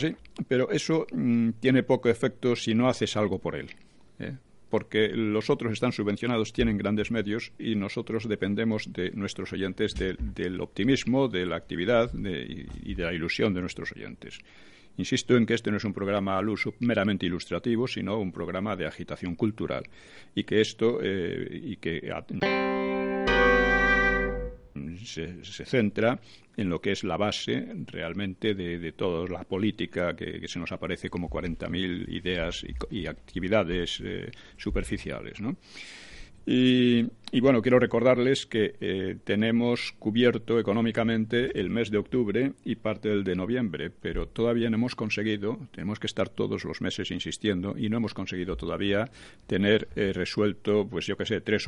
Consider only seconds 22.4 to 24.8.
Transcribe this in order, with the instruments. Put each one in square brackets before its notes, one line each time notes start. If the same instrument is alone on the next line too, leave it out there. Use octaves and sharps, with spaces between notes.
[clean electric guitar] G3 C4
[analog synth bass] F#1 [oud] F#3 B3 B4 [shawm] G4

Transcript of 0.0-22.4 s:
sí, pero eso mm, tiene poco efecto si no haces algo por él. ¿eh? Porque los otros están subvencionados, tienen grandes medios y nosotros dependemos de nuestros oyentes, del optimismo, de la actividad y de la ilusión de nuestros oyentes. Insisto en que este no es un programa al uso meramente ilustrativo, sino un programa de agitación cultural y que esto eh, y que